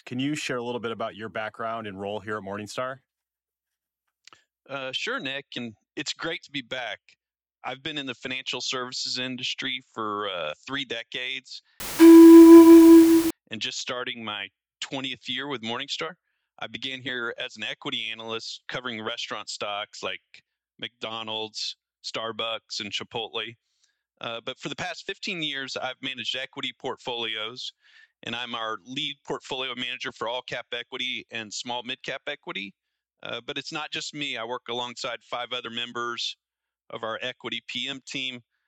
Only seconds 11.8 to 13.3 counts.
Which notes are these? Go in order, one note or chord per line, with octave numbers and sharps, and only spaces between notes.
E4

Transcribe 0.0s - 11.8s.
can you share a little bit about your background and role here at Morningstar? Uh, sure, Nick, and it's great to be back. I've been in the financial services industry for uh, three decades